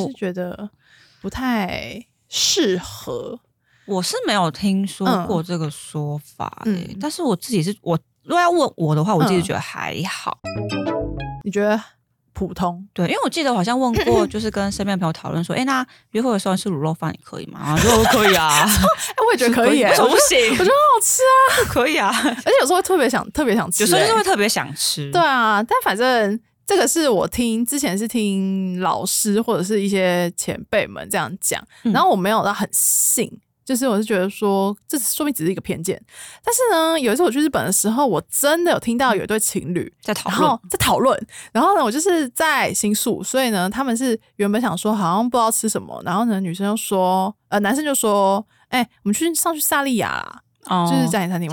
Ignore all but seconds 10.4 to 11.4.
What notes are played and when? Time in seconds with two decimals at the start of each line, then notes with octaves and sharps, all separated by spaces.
10.44 G2 E5 D#7
10.55 A2 G#3
10.69 C3 G3 D4 D#6 G6 E7
10.86 D4 E4 A4 B4
11.01 G#1
11.17 C#3 G#5